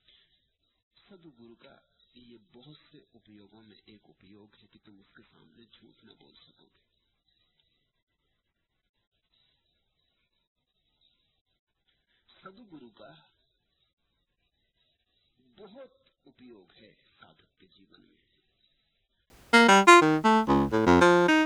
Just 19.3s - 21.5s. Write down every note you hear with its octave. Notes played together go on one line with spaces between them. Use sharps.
A#3
G3
F4
D#3
A3
C#2
A2
F2
F3
D#4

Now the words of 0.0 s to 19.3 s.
سدھ گرو کا یہ بہت سے اپیوگوں میں ایک اپیوگ ہے کہ تم اس کے سامنے جھوٹ نہ بول سکو گے۔ سدھ گرو کا بہت اپیوگ ہے سادھک کے جیون میں۔